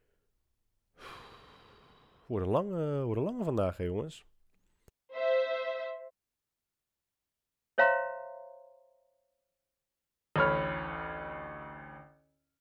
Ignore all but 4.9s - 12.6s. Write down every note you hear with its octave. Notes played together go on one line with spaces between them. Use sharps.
C5 E5
C5 C#5 E5 F5 A#5 C6
A1 D2 C#5 B5 F6